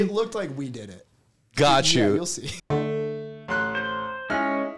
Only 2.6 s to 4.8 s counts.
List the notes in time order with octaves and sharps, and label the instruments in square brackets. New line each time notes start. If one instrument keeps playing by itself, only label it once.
[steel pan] D3 [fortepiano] A3
[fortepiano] A1 C6 F#6
[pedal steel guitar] C5
[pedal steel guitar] G#3 C#4 [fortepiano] D#4 E4 F6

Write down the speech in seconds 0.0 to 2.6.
it looked like we did it. Got Yeah, you. you'll see.